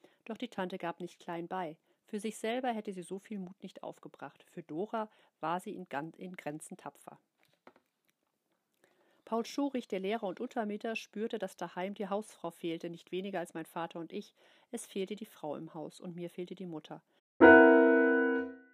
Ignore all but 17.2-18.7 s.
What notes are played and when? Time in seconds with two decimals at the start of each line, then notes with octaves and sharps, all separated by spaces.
17.40 C4 E4 A#4 B4 F#5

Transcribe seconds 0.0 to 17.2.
Doch die Tante gab nicht klein bei. Für sich selber hätte sie so viel Mut nicht aufgebracht. Für Dora war sie in, in Grenzen tapfer. Paul Schurich, der Lehrer und Untermieter, spürte, dass daheim die Hausfrau fehlte, nicht weniger als mein Vater und ich. Es fehlte die Frau im Haus und mir fehlte die Mutter.